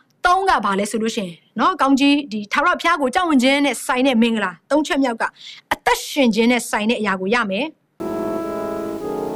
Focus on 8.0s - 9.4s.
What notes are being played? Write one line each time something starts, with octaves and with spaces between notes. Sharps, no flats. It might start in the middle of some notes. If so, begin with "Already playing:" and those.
Already playing: G#1 G#2 F#3 A3 E4
A1 A2 G#3
F#2 D#3 A3 G#4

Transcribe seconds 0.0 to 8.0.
၃ကဘာလဲဆိုလို့ရှိရင်နော်ကောင်းကြီးဒီထာဝရဘုရားကိုကြောက်ရွံ့ခြင်းနဲ့ဆိုင်တဲ့မင်္ဂလာ၃ချက်မြောက်ကအသက်ရှင်ခြင်းနဲ့ဆိုင်တဲ့အရာကိုရမယ်။